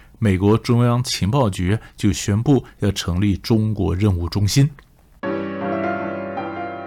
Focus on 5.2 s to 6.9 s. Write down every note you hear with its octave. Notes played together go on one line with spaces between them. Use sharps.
G2 E3 G3 C#4 C#5
G2 E3 G3 F5
E5
F4 F5
G2 E3 G3
G2 E3 G3 G4 G5
F4 F5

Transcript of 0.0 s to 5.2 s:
美国中央情报局就宣布要成立中国任务中心。